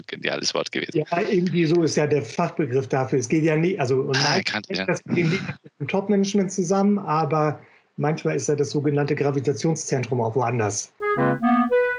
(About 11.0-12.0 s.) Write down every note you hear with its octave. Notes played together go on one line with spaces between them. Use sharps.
G#4
C#3 G#3 A#3 C4 F4 B4
A#3 B3
B4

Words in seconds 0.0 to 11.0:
Geniales Wort gewesen. Ja, irgendwie so ist ja der Fachbegriff dafür. Es geht ja nicht, also und ah, kann, ja. das mit dem Top-Management zusammen, aber manchmal ist ja das sogenannte Gravitationszentrum auch woanders.